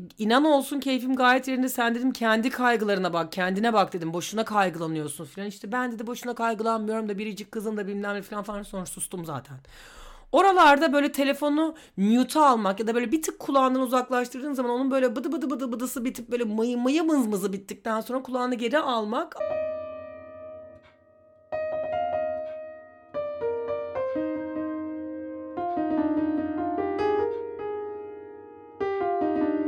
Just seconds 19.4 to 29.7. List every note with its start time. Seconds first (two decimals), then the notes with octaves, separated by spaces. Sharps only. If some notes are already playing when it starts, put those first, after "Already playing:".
Already playing: D5 D#5
19.50 D#5
21.52 D#5
21.72 D#5
21.84 D#5
21.92 F5
22.13 D#5
23.14 D5
23.41 A#4
23.68 D5
23.95 C5
24.15 D#4
24.36 D#4
24.55 D#4
25.57 F4
25.77 D#4
25.90 D#4
25.97 D4
26.17 D#4
26.38 D#4
26.58 F4
26.78 G4
26.99 G#4
27.19 A#4
27.59 G#4
28.80 G4
29.00 F4
29.21 D#4
29.36 D#4
29.41 D4